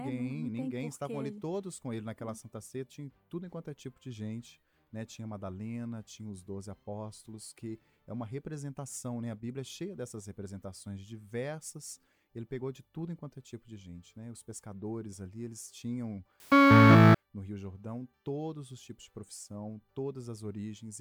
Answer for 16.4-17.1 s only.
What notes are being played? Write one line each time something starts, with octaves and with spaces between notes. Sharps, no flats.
C#4
A2
E3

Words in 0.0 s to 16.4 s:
Não- Ninguém, não ninguém. Estavam ali todos com ele naquela Santa Ceia, tinha tudo enquanto é tipo de gente, né? Tinha Madalena, tinha os doze apóstolos, que é uma representação, né? A Bíblia é cheia dessas representações diversas. Ele pegou de tudo enquanto é tipo de gente, né? Os pescadores ali, eles tinham